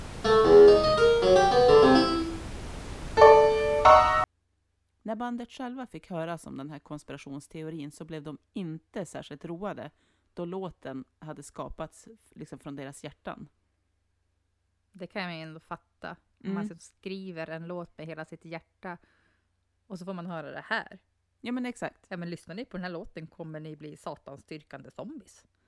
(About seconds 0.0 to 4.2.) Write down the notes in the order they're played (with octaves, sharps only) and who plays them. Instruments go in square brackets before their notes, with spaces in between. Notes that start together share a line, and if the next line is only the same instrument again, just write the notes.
[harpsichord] A3
E2
D#4
D#5
A#4
F#3
G4
B3
D3
C3
E4
[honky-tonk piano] A4 D5
D#5 F#5 A#5 C#6 E6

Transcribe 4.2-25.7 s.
När bandet själva fick höras om den här konspirationsteorin så blev de inte särskilt roade då låten hade skapats liksom från deras hjärtan. Det kan jag ändå fatta. Om Mm. man skriver en låt med hela sitt hjärta och så får man höra det här. Ja men exakt. Ja men lyssnar ni på den här låten kommer ni bli satansdyrkande zombies.